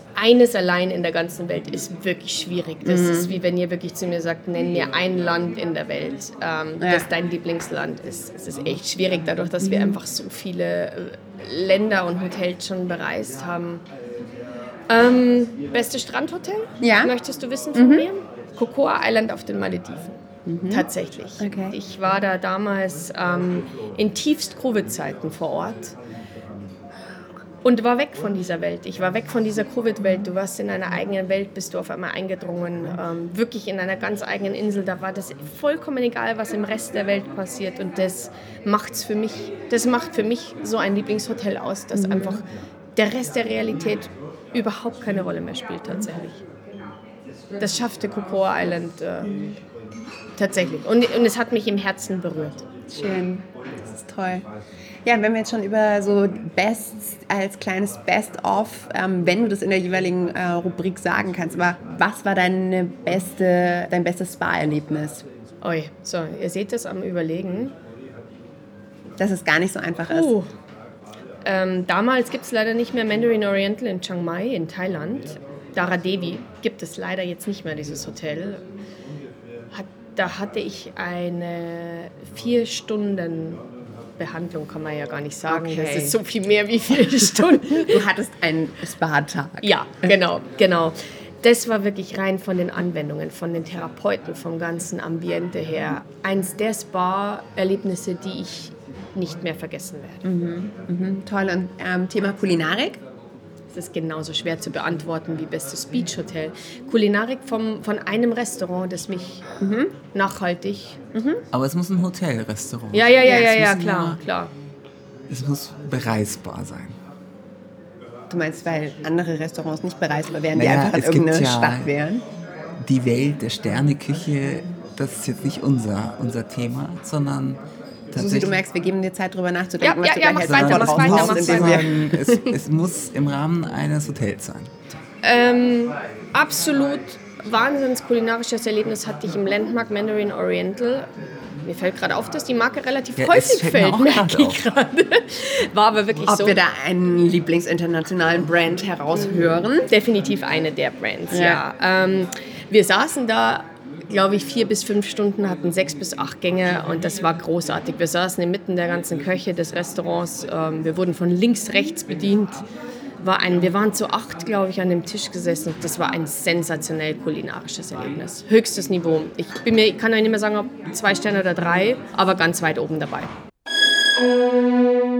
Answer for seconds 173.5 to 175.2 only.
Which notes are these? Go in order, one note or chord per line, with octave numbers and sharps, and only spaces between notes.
G#6
B3